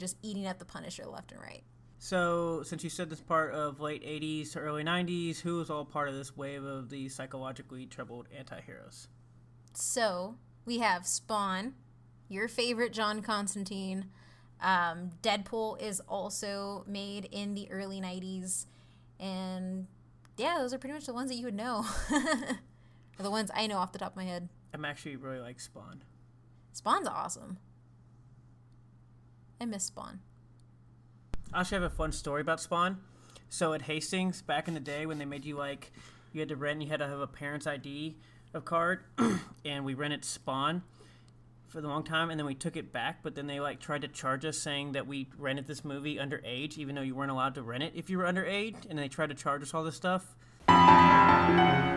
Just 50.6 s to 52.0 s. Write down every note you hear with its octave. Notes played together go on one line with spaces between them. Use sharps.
F2 B5
F2 A5
B5
F1
F2 A5
F3
F#5
C#3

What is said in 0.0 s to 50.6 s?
just eating at The Punisher left and right. So, since you said this part of late 80s to early 90s, who was all part of this wave of the psychologically troubled anti heroes? So we have Spawn, your favorite John Constantine. Um, Deadpool is also made in the early 90s. And yeah, those are pretty much the ones that you would know. or the ones I know off the top of my head. I'm actually really like Spawn. Spawn's awesome. I miss Spawn. I actually have a fun story about Spawn. So at Hastings, back in the day when they made you like, you had to rent, you had to have a parent's ID of card, and we rented Spawn. For the long time, and then we took it back. But then they like tried to charge us, saying that we rented this movie underage, even though you weren't allowed to rent it if you were underage. And they tried to charge us all this stuff,